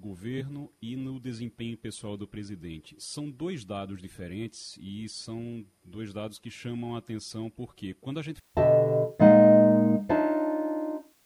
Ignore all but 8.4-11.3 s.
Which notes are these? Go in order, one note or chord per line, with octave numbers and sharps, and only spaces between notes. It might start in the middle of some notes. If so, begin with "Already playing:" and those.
B2 D3 G4 D#5 E5 A5
A#2 G#3 A#3 D#4 F#5
D4 D#4 F4 C#5 E5 A5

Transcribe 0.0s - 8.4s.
governo e no desempenho pessoal do presidente. São dois dados diferentes e são dois dados que chamam a atenção porque quando a gente